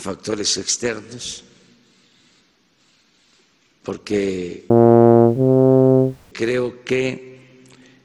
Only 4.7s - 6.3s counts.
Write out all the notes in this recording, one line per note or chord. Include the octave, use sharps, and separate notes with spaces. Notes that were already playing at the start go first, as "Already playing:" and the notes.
Already playing: A#2
C3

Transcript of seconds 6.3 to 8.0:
creo que